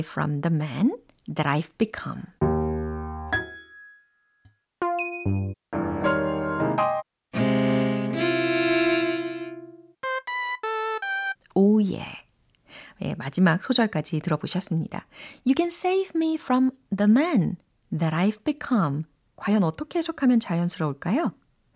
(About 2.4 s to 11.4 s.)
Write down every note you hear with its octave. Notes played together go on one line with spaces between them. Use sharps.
D#2
G#6
F4
D#7
G2
F1 E2 G2
E1 D#3 G3 C#5 C6 F6
C3 D#3 G#3 A#3 E4
D#5 G5 G#5 C6 D6 D#6
C3 G#3
E4 F4
C5
B5
A4
G5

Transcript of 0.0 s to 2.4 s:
from the man that I've become.